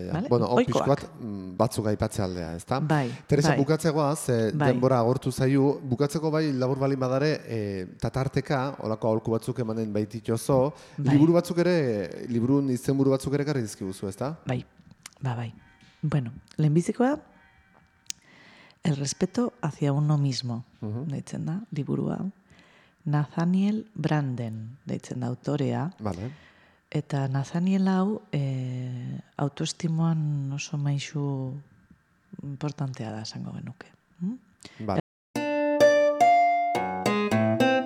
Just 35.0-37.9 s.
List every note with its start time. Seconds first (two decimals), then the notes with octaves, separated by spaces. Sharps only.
35.35 D4
35.80 D5
36.20 F5
36.75 F#2
37.06 G#3
37.31 A2
37.60 C4